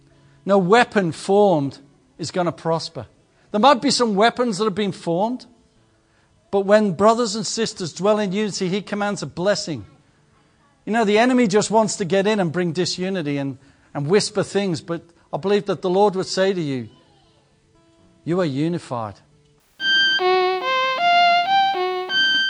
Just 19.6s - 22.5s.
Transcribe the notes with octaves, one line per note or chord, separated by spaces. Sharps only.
G6
F#4
C5
F5
G5
F#4
G6